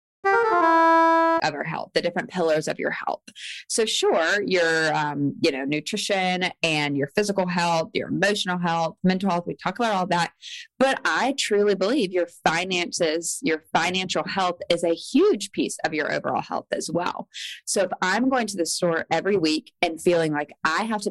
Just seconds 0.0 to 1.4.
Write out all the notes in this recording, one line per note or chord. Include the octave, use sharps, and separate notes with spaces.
G4
A#4
A4
F4
E4